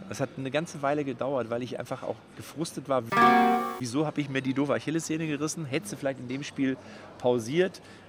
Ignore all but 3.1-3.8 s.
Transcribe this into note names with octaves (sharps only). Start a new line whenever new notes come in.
G3 A#3 C4 F#4